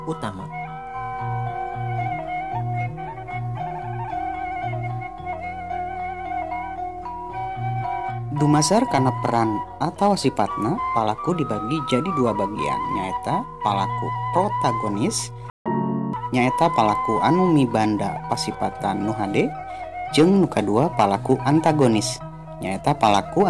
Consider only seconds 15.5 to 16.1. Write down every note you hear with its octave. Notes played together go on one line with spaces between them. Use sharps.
C#3 F#3 A3 A#5